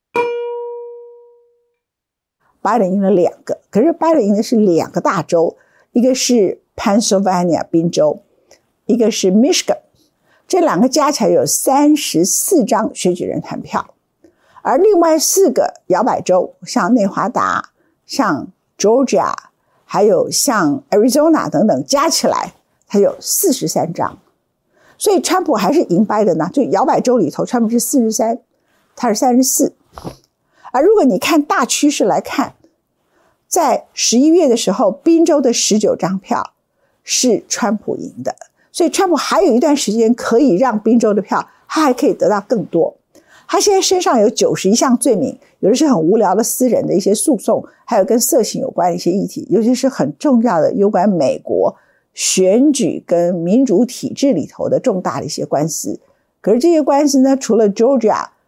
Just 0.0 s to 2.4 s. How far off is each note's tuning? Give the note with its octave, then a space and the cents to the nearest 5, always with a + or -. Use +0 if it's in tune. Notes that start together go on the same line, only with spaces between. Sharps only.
A#4 +40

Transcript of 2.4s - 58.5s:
拜登赢了两个。可是拜登赢的是两个大州，一个是 Pennsylvania 宾州。一个是 Michigan，这两个加起来有三十四张选举人团票，而另外四个摇摆州，像内华达、像 Georgia，还有像 Arizona 等等，加起来 它有四十三张，所以川普还是赢掰的呢。就摇摆州里头，川普是四十三，他是三十四。而如果你看大趋势来看，在十一月的时候，宾州的十九张票是川普赢的。所以，川普还有一段时间可以让宾州的票，他还可以得到更多。他现在身上有九十一项罪名，有的是很无聊的私人的一些诉讼，还有跟色情有关的一些议题，尤其是很重要的有关美国选举跟民主体制里头的重大的一些官司。可是这些官司呢，除了 Georgia